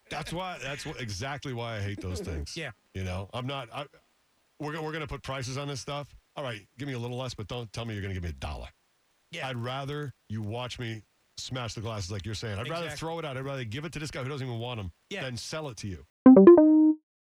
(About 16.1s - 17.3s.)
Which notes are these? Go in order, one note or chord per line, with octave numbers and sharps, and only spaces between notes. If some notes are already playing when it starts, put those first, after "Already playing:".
C4
G3
F4
D#4